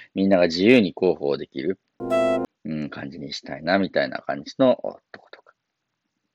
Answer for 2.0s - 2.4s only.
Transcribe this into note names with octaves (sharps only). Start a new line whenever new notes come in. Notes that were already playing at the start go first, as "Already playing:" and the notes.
Already playing: B2 G#3 C4 F4 A#4
E5